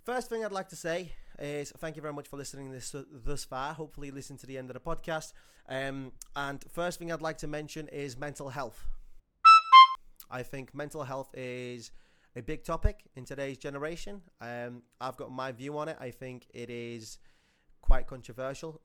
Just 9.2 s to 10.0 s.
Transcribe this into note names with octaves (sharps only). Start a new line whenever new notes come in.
E6
C6